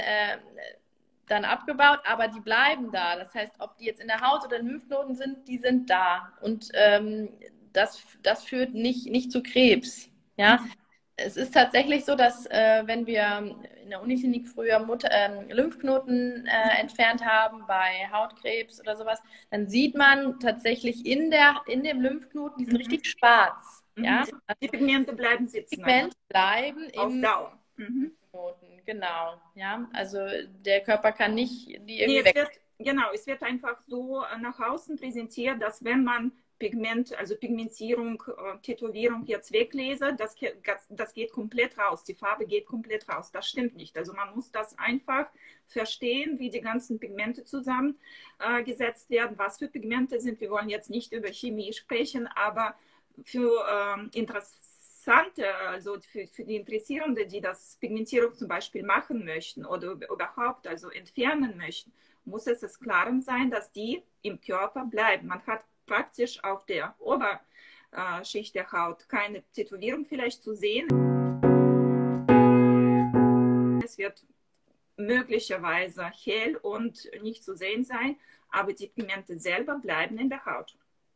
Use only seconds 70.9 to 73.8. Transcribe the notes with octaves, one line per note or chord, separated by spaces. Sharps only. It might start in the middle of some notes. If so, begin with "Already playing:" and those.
Already playing: C#3 F#3 B3
C#3 F#3 B3
B2 B3 G#4
B2 B3 G#4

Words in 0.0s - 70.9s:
Äh, dann abgebaut, aber die bleiben da. Das heißt, ob die jetzt in der Haut oder in Lymphknoten sind, die sind da. Und ähm, das, das führt nicht, nicht zu Krebs. Ja, mhm es ist tatsächlich so, dass äh, wenn wir in der Uniklinik früher Mutter, äh, Lymphknoten äh, entfernt haben bei Hautkrebs oder sowas, dann sieht man tatsächlich in, der, in dem Lymphknoten, die sind mhm. richtig schwarz. Mhm. Ja? Also die Pigmente bleiben sitzen. Pigmente bleiben auf Dauer. Mhm. Lymphknoten, genau. Ja? Also der Körper kann nicht die irgendwie nee, weg. Wird, genau, es wird einfach so nach außen präsentiert, dass wenn man Pigment, also Pigmentierung, äh, Tätowierung jetzt weglese, das, das geht komplett raus. Die Farbe geht komplett raus. Das stimmt nicht. Also man muss das einfach verstehen, wie die ganzen Pigmente zusammengesetzt äh, werden, was für Pigmente sind. Wir wollen jetzt nicht über Chemie sprechen, aber für äh, Interessante, also für, für die Interessierenden, die das Pigmentierung zum Beispiel machen möchten oder überhaupt also entfernen möchten, muss es klar sein, dass die im Körper bleiben. Man hat praktisch auf der Oberschicht der Haut keine Tätowierung vielleicht zu sehen.